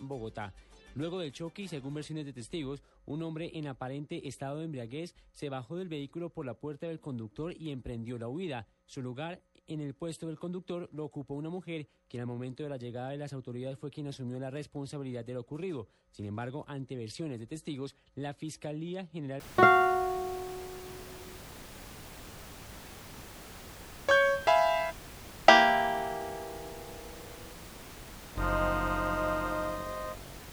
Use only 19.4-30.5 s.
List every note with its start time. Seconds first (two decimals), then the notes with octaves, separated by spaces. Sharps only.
19.58 F#4 F5
24.09 C#5 C#6 G6
24.47 E5 F5 G#5 B5
25.48 E3 A#3 G4
28.37 F#1 F3 D#4 C5 D#5